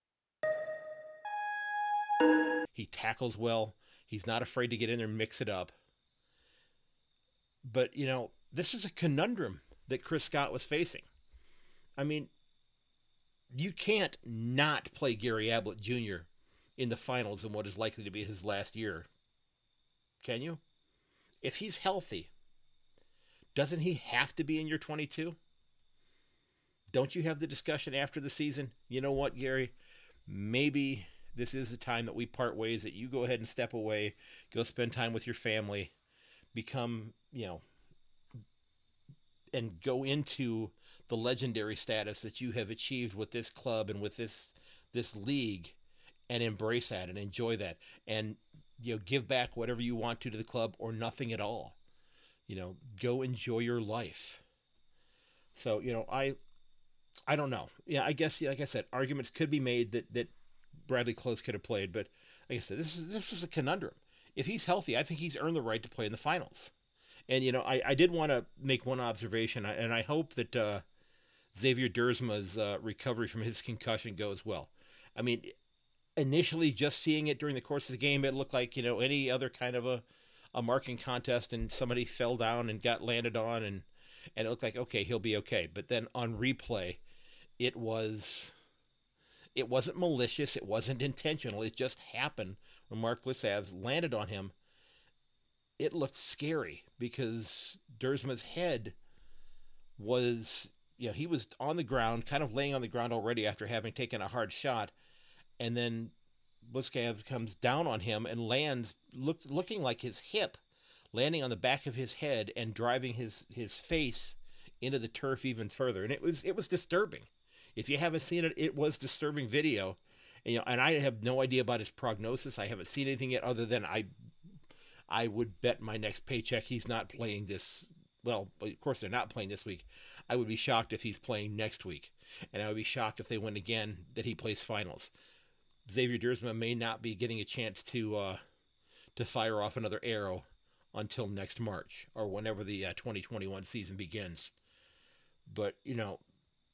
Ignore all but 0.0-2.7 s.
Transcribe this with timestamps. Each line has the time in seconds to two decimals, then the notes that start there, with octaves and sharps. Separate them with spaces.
0.43 D#5
1.25 G#5
2.20 D#4 B4 A#5